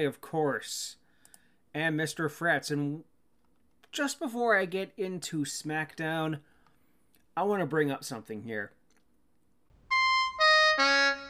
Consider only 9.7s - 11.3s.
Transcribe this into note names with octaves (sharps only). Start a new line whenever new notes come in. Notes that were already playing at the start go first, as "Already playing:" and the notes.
C6
D#5
C#4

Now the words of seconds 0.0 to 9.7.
of course, am Mr. Fretz, and just before I get into SmackDown, I want to bring up something here.